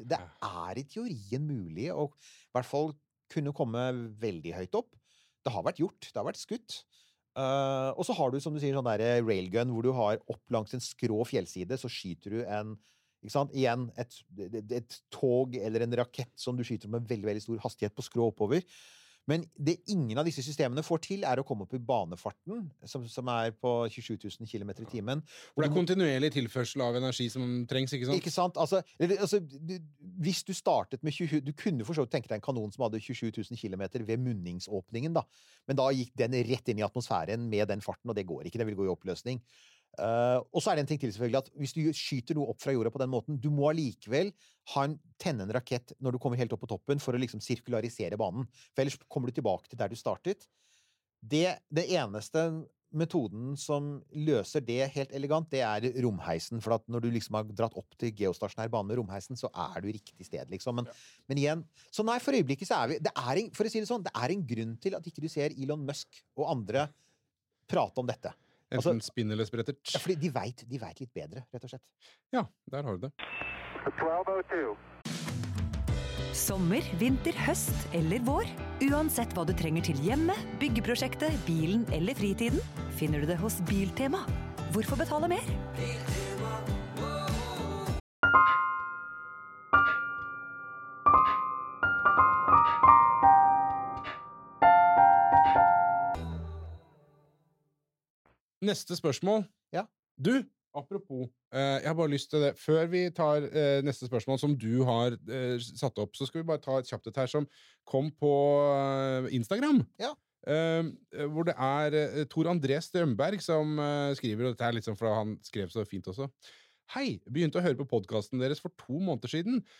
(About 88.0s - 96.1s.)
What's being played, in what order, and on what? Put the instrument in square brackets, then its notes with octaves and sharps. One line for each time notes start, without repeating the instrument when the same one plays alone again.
[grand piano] F6
C6 D#6
D6 F6
D6
C6 D#6
F6
D6 F6
C6 D#6
D#6
A#5 D6
C6
A#5 D6
G5 A#5
F5 A5
G5 A#5
G5 A#5
G5
F5 A5